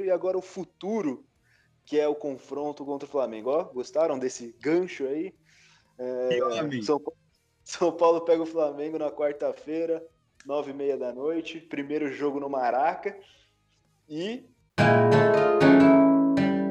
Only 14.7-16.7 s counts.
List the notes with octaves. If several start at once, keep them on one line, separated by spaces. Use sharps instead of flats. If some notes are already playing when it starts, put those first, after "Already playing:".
A#2 G#3 A#3 E4 G5 G#5
G#3 A3 A4 C#5
F4 D#5
E3 F#3 A3 C#4 D#4
E4
G3